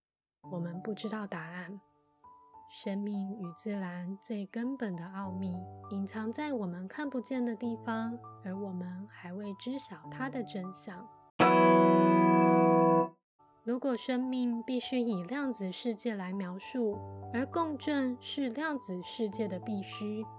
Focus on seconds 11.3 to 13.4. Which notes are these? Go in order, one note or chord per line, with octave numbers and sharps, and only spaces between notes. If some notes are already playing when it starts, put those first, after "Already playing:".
E3 F#3 B3 E4 E6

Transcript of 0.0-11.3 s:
我们不知道答案。生命与自然最根本的奥秘，隐藏在我们看不见的地方，而我们还未知晓它的真相。